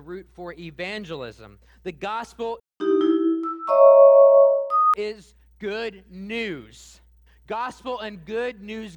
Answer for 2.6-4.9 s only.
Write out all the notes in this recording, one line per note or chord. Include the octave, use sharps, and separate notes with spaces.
D#4 E4 G4
E4
E6
C#5 D#5 E5 A#5 C#6
D#6